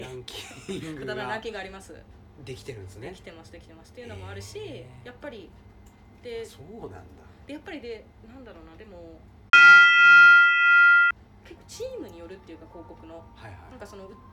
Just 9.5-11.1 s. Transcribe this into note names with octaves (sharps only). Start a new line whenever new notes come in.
F6 B6 D#7 E7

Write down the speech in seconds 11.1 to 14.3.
結構チームによるっていうか広告の。はいはい。なんかそのう